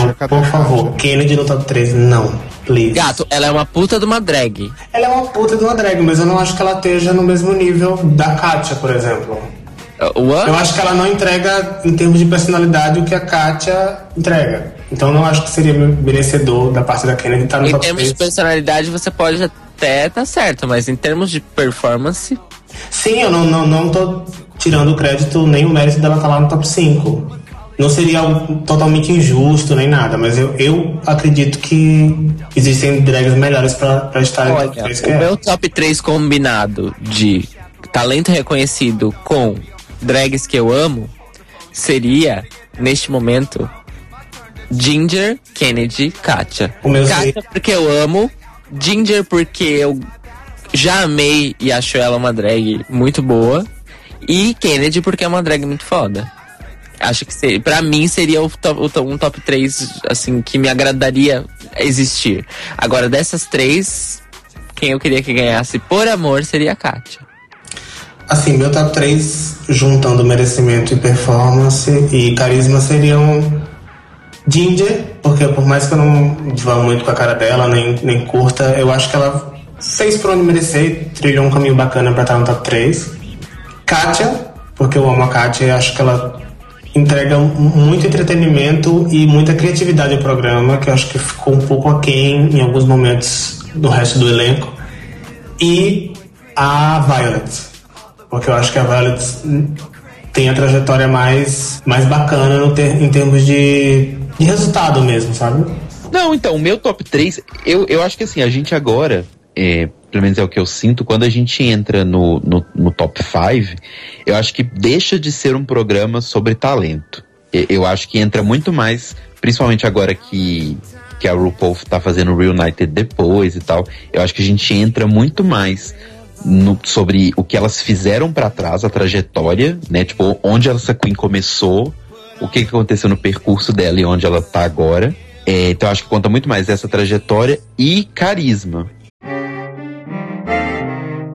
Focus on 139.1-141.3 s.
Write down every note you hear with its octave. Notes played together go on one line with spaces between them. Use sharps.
C#3 G4
D4
D#3 F3 G3
D#2 C4 G4 A4 D#5 F5
C3 D#3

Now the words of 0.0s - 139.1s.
não, Cadê por a favor. Kennedy no top 3, não. Please. Gato, ela é uma puta de uma drag. Ela é uma puta de uma drag, mas eu não acho que ela esteja no mesmo nível da Katia, por exemplo. Uh, What? Eu acho que ela não entrega, em termos de personalidade, o que a Katia entrega. Então não acho que seria merecedor da parte da Kennedy estar no Em top termos de 3. personalidade, você pode até tá certo, mas em termos de performance, Sim, eu não, não, não tô tirando o crédito nem o mérito dela estar lá no top 5. Não seria algo totalmente injusto nem nada, mas eu, eu acredito que existem drags melhores pra, pra estar no top olha, 3 que o é. meu top 3 combinado de talento reconhecido com drags que eu amo seria, neste momento, Ginger, Kennedy, Katia. Katia porque eu amo, Ginger porque eu já amei e acho ela uma drag muito boa, e Kennedy porque é uma drag muito foda. Acho que seria, pra mim seria o top, um top 3, assim, que me agradaria existir. Agora, dessas três, quem eu queria que ganhasse por amor seria a Katia. Assim, meu top 3, juntando merecimento e performance e carisma, seriam Ginger, porque por mais que eu não vá muito com a cara dela, nem, nem curta, eu acho que ela fez por onde merecer, trilhou um caminho bacana pra estar no top 3. Katia, porque eu amo a Katia e acho que ela entrega mu- muito entretenimento e muita criatividade ao programa, que eu acho que ficou um pouco aquém em alguns momentos do resto do elenco. E a Violet. Porque eu acho que a Violet tem a trajetória mais, mais bacana ter, em termos de, de resultado mesmo, sabe? Não, então, o meu top 3, eu, eu acho que assim, a gente agora, é, pelo menos é o que eu sinto, quando a gente entra no, no, no top 5, eu acho que deixa de ser um programa sobre talento. E- Eu acho que entra muito mais, principalmente agora que, que a RuPaul tá fazendo Reunited depois e tal, eu acho que a gente entra muito mais no- sobre o que elas fizeram pra trás, a trajetória, né? Tipo, onde essa Queen começou, o que, que aconteceu no percurso dela e onde ela tá agora. É, então acho que conta muito mais essa trajetória e carisma.